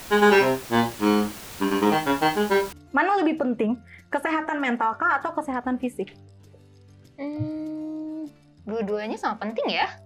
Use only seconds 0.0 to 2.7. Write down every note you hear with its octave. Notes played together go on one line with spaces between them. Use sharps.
G#3
G#3
G3
C3
A#2
G#2
G2
G2
G#2
D#3
C#3
D#3
G#3
G3